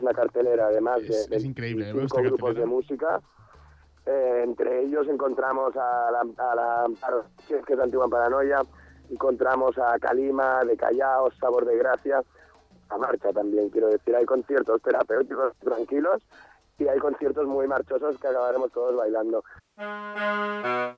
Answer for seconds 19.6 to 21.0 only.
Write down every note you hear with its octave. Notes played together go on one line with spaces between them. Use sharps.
G#3
G#3
B2